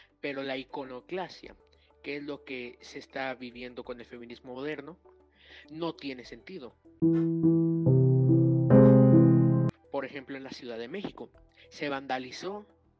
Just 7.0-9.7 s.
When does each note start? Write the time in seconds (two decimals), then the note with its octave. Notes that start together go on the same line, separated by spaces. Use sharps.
7.02 E3
7.43 E3
7.86 C3
8.29 E3
8.70 C3 G#3 C4
9.12 E3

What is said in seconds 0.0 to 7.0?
pero la iconoclasia que es lo que se está viviendo con el feminismo moderno, no tiene sentido.